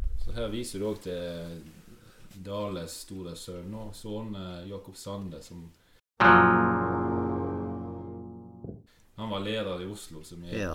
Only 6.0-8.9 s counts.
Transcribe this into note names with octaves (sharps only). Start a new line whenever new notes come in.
F#1 A#2 F3 F#3 A#3